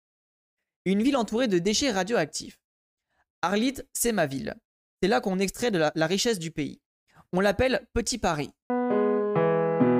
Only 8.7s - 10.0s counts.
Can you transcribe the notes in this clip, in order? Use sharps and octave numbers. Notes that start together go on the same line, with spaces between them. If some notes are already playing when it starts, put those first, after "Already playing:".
Already playing: B3
G#3
E3
B2